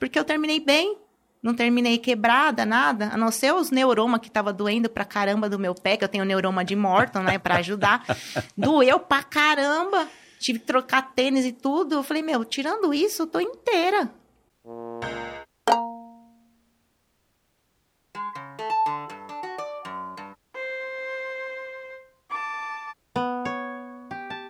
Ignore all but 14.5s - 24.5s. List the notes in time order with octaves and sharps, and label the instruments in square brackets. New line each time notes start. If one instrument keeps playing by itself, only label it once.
[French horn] A#2
[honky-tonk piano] C#2 G6
[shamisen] A#3 F#5 A#5
[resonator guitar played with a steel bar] G#3
C#3
A3
A5
D3
G2
D4
F#4
D5
F#2
G2
[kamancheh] C5
A5 D6
[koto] B3
C#5
G4
A5